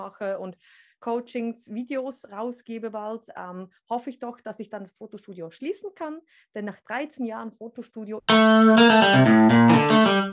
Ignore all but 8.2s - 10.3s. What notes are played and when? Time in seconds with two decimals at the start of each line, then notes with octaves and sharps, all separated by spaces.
8.30 A3
8.78 A#3
8.90 A3
9.02 G3
9.14 C3
9.26 A2
9.50 A#2
9.70 E3
9.74 D3
9.90 A3
10.06 G3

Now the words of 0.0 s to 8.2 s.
mache und Coachings, Videos rausgebe bald, ähm, hoffe ich doch, dass ich dann das Fotostudio schließen kann. Denn nach 13 Jahren Fotostudio